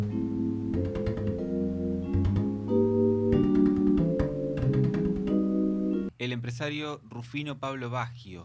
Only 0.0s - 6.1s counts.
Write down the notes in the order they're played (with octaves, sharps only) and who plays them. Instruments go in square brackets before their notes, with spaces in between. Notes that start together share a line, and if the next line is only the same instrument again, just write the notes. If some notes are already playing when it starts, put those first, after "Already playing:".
Already playing: [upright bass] G#2
[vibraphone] F#3 A3 C4 E4
[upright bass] F#2 [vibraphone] F4 A4 C5
[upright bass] G#2
G#2
A2
G#2
F2
[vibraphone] G3 C4 F4 A#4 D#5
G#3 C#4 F4
[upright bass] F#2
G2
G#2
[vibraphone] A#3 D#4 G4 B4
[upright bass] D3 [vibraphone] G3 A#3 D4 F#4
[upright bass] D#3
E3
F#3
F#3
F3
[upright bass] E3 [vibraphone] C#4 F4 A4 C5
[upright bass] D3
B2
[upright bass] C3 [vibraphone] G3 C4 D#4 G#4
[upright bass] C3
E3
E3
F3
F#3
[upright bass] G3 [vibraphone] C4 D#4 F#4 B4 D#5
[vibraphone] C#4 F4 A#4